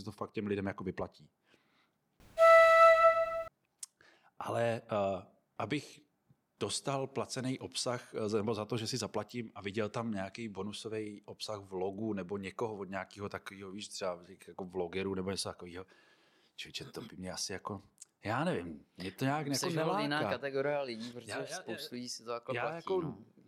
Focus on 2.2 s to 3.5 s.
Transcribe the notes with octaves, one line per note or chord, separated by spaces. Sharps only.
E5